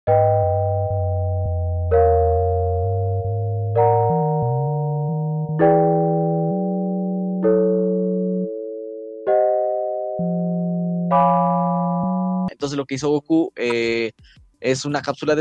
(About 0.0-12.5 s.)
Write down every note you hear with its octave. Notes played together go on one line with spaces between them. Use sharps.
G#2 B4 D#5 G5
F#2
G2
G2
F#2
F2
E2 A#4 C#5 F5
F2
G2
G2
G#2
A2 A#4 D5 F#5 A#5
E3
D#3
B2
C3
C#3
D3
E3
D#3
D#3
E3 E4 G#4 B4 D5 G5
F#3
E4 A4 C#5
G4 C5 D#5 F#5
F3
C#5 F5 G#5 B5 D6
F#3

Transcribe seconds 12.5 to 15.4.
Entonces lo que hizo Goku eh, es una cápsula de